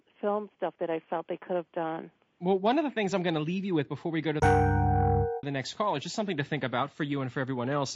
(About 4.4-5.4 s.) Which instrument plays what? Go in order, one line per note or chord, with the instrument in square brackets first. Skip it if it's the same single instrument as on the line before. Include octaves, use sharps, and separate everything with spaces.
[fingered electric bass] C#2 G2 D4 [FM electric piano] A#4 F#5 G5